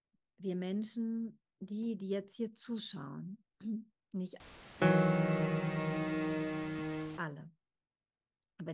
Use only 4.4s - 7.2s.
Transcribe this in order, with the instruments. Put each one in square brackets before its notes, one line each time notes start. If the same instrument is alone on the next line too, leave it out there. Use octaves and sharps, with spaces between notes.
[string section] D#3 [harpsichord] E3 [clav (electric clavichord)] F#3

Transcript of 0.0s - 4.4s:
wir Menschen, die, die jetzt hier zuschauen, nicht